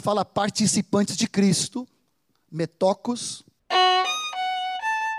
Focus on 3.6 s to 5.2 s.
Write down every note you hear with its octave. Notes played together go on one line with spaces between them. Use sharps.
F#4
D#6
F#5
A5